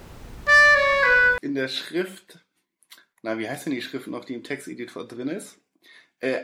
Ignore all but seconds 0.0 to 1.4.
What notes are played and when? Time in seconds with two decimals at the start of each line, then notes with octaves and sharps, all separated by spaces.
0.48 D5
0.75 C#5
1.03 B4